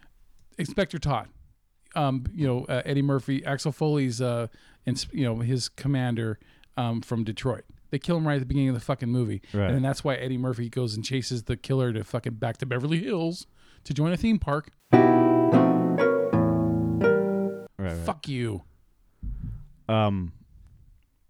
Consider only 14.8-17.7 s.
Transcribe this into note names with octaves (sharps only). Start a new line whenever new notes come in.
B2 B3 D#4 E4 F#4 G4
B2 F3 A3 C4 D#4 F#4
F#4 A#4 B4 C#5
E2 A2
G3 A#4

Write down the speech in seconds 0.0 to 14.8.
Inspector Todd. Um, you know uh, Eddie Murphy, Axel Foley's, uh, ins- you know his commander um, from Detroit. They kill him right at the beginning of the fucking movie, Right. and then that's why Eddie Murphy goes and chases the killer to fucking back to Beverly Hills to join a theme park.